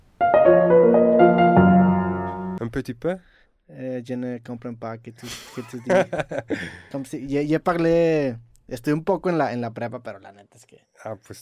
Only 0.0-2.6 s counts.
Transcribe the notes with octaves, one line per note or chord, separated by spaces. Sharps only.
F5
D#5
F3 C#5
B4
A#3
D#5
F3 F5
F5
F#2 F5